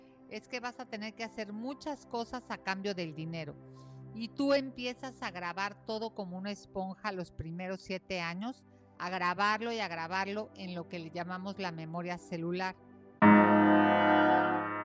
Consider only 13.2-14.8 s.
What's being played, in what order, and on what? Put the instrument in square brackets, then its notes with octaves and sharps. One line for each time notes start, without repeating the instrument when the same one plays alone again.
[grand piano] G#2 [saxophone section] F3 B3 D#4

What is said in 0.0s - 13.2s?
es que vas a tener que hacer muchas cosas a cambio del dinero. Y tú empiezas a grabar todo como una esponja los primeros siete años, a grabarlo y a grabarlo en lo que le llamamos la memoria celular,